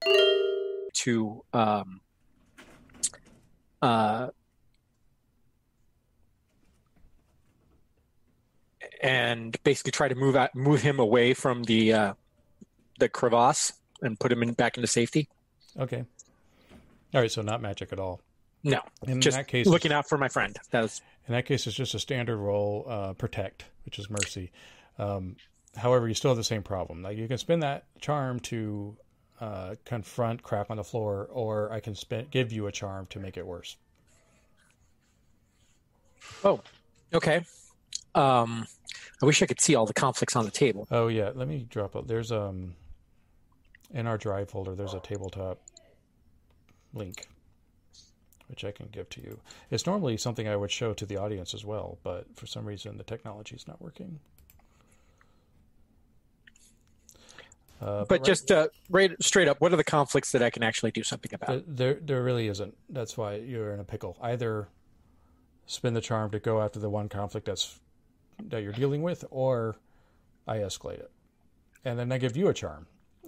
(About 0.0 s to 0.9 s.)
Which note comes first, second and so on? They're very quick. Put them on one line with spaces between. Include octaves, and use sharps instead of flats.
E5 G4 G#4 D#5 A#4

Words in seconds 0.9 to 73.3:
to, um, uh, and basically try to move out, move him away from the uh, the crevasse and put him in back into safety. Okay. All right, so not magic at all. No, In just that case, looking out for my friend. That's In that case, it's just a standard roll, uh, protect, which is mercy. Um, however, you still have the same problem. Like you can spend that charm to uh, confront crap on the floor, or I can spend, give you a charm to make it worse. oh, okay. Um, I wish I could see all the conflicts on the table. Oh yeah, let me drop it. There's um in our drive folder. There's a tabletop link, which I can give to you. It's normally something I would show to the audience as well, but for some reason the technology is not working. Uh, But right- just uh, right straight up, what are the conflicts that I can actually do something about? There, there really isn't. That's why you're in a pickle. Either spin the charm to go after the one conflict that's that you're dealing with, or I escalate it, and then I give you a charm.